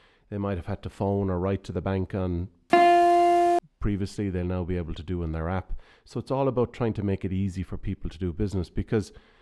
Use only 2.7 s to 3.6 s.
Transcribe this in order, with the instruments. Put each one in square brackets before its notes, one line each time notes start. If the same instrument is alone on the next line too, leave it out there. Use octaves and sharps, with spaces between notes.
[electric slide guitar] F4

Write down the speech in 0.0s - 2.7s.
they might have had to phone or write to the bank on